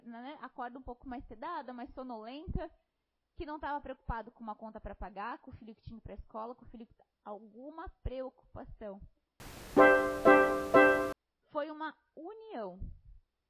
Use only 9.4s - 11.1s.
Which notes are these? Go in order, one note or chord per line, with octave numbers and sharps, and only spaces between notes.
D4 G4 C5 E5
D4 G4 C5 E5
D4 G4 C5 E5